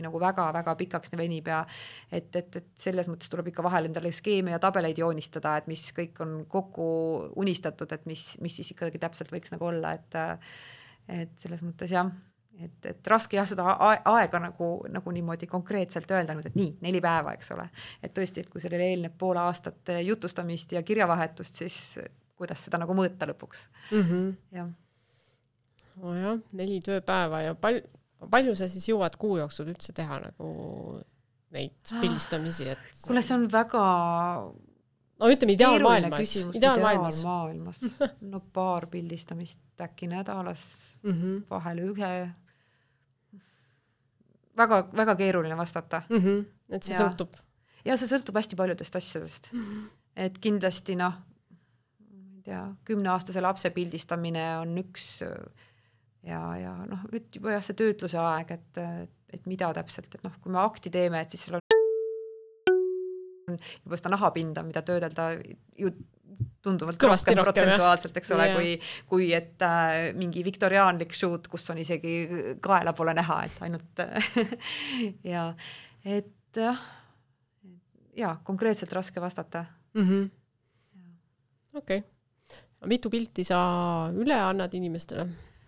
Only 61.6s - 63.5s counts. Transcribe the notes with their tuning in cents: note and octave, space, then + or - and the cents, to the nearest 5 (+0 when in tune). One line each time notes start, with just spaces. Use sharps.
A4 +15
F#4 +0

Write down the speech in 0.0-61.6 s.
nagu väga-väga pikaks venib ja et, et, et selles mõttes tuleb ikka vahel endale skeeme ja tabeleid joonistada, et mis kõik on kokku unistatud, et mis, mis siis ikkagi täpselt võiks nagu olla, et et selles mõttes jah et, et raske jah, seda aega nagu, nagu niimoodi konkreetselt öelda nüüd, et nii, neli päeva, eks ole. et tõesti, et kui sellele eelneb pool aastat jutustamist ja kirjavahetust, siis kuidas seda nagu mõõta lõpuks mm. -hmm. jah. nojah, neli tööpäeva ja pal-, palju sa siis jõuad kuu jooksul üldse teha nagu neid pildistamisi, et kuule, see on väga no ütleme ideaalmaailmas, ideaalmaailmas. ideaalmaailmas, no paar pildistamist äkki nädalas mm, -hmm. vahel ühe väga, väga keeruline vastata mm. -hmm. et see Jaa. sõltub ja see sõltub hästi paljudest asjadest mm. -hmm. et kindlasti noh, ma ei tea, kümneaastase lapse pildistamine on üks ja, ja noh, nüüd juba jah, see töötluse aeg, et, et mida täpselt, et noh, kui me akti teeme, et siis seal